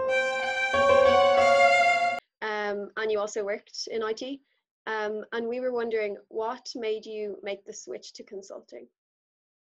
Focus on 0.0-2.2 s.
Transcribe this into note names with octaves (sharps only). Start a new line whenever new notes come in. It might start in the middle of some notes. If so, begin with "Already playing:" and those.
Already playing: C5
G5
G5
C#5
C5
C#5 F#5
C#5 F5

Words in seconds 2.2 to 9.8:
um, and you also worked in it um, and we were wondering what made you make the switch to consulting